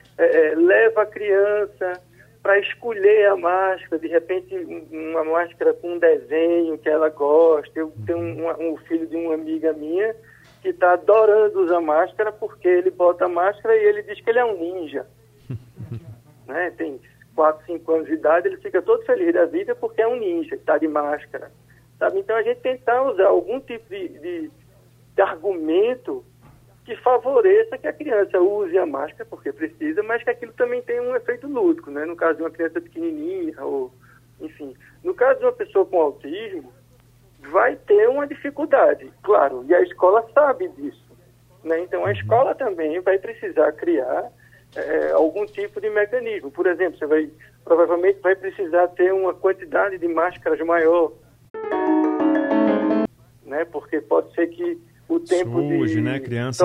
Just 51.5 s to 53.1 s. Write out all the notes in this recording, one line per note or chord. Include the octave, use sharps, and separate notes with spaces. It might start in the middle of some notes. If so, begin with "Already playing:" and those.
A4
G#4
D#4 F#4 D#5
D#4
A4
C#4 D#4 E4
D#5
A3 C#4 D#4
G#3 C4 A4
D#4
A3